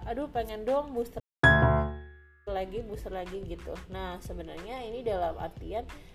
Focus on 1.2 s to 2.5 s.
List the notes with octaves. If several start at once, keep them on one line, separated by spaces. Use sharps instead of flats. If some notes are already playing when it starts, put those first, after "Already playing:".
D2 G#6
D2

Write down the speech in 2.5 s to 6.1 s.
lagi booster lagi gitu. Nah sebenarnya ini dalam artian